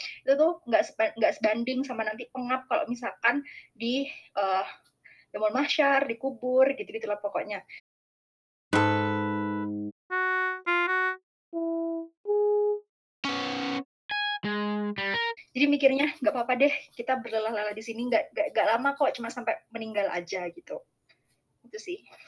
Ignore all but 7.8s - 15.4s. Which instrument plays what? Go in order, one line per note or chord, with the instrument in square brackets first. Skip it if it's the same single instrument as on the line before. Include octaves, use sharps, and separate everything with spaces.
[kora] G#2 [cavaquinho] A4 B4
[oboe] F#4
F4
F#4
[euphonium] E4
G#4
[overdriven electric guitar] B3 C#4
G#5
G#3
G3
A#4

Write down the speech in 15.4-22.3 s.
Jadi mikirnya, "Nggak apa-apa deh kita berlelah-lelah di sini, nggak nggak lama kok, cuma sampai meninggal aja," gitu. Itu sih.